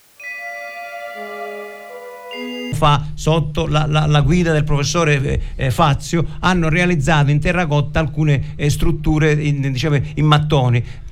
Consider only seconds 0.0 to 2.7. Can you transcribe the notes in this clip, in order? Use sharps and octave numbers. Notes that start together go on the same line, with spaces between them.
D5 F5 B6 D#7
G#3
B4
B3 G#4 C7 F7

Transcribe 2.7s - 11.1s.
fa, sotto la, la- la guida del professore eh, eh, Fazio, hanno realizzato in terracotta alcune eh, strutture in, diciamo, in mattoni